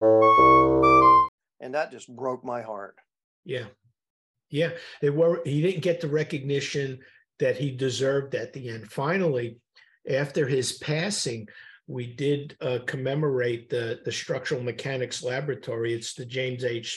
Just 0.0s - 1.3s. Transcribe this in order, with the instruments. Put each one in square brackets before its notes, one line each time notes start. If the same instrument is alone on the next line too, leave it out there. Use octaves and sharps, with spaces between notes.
[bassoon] A2
[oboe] C#6
[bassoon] C2
[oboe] D6
C6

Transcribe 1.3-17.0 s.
And that just broke my heart. Yeah. Yeah. They were he didn't get the recognition that he deserved at the end. Finally, after his passing, we did uh, commemorate the, the structural mechanics laboratory. It's the James H.